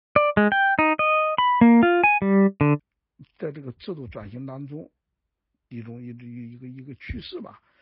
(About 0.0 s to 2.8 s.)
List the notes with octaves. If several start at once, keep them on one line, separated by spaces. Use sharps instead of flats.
D5
G#3
G5
D#4
D#5
B5
A#3
F4
G#5
G3
D3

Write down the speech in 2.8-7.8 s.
在这个制度转型当中一种一一一个一个趋势吧，